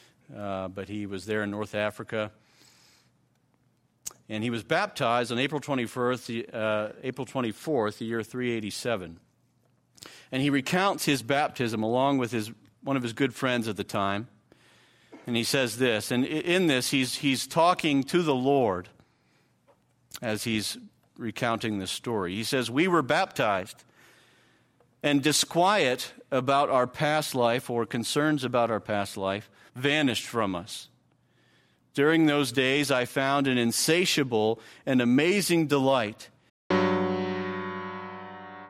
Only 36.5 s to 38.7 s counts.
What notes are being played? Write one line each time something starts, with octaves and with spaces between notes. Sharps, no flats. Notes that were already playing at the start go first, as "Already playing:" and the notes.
G2 F#3